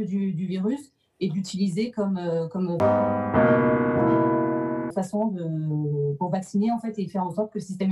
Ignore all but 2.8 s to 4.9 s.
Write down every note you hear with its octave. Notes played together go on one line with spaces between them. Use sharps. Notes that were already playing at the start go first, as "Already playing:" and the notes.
Already playing: G#2 G3 B3 D#4
C#2 B2 A#3 D#4
C#2 B2 A#3 E4